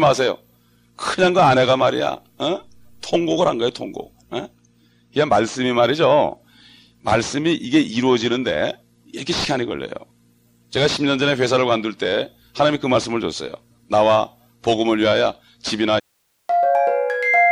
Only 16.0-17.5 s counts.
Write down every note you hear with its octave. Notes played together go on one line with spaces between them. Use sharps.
F5
C#5
G#5
B4
G#6
C7
F5